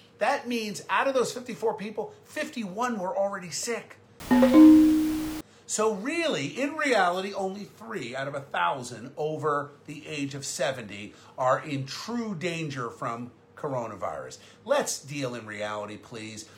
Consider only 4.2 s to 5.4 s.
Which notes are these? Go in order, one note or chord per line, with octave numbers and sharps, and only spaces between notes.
B3
C5
D#4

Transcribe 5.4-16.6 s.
So, really, in reality, only three out of a thousand over the age of 70 are in true danger from coronavirus. Let's deal in reality, please.